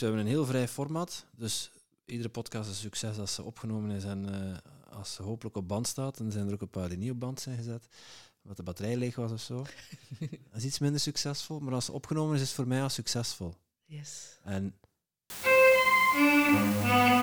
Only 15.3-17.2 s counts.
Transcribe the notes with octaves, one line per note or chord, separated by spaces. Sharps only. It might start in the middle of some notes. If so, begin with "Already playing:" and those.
C5
C6
D4
G#2
B3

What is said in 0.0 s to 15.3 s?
We hebben een heel vrij format. Dus iedere podcast een succes als ze opgenomen is en eh, als ze hopelijk op band staat. En er zijn er ook een paar die niet op band zijn gezet, wat de batterij leeg was of zo. dat is iets minder succesvol, maar als ze opgenomen is, is het voor mij al succesvol. Yes. En